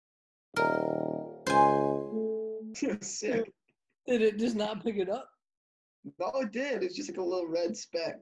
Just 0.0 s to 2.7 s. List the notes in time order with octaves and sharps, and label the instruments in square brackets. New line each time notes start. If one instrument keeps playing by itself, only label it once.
[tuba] D#1 [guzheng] A#4
[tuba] C#2 [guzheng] C5 G#5
[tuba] A3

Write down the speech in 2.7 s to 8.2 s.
it was sick. Did it just not pick it up? No, it did. It's just like a little red speck.